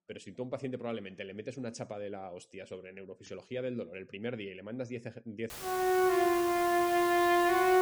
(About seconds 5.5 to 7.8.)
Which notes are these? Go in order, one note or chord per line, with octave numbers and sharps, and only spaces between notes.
F#4
F4
F#4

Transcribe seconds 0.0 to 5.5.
Pero si tú a un paciente probablemente le metes una chapa de la hostia sobre neurofisiología del dolor el primer día y le mandas 10,